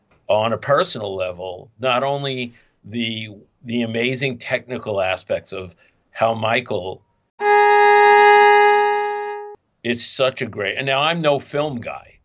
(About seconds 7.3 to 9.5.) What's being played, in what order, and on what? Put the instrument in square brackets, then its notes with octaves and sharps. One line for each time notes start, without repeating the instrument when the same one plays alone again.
[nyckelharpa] G#4 A#5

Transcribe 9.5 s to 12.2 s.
is such a great, and now I'm no film guy.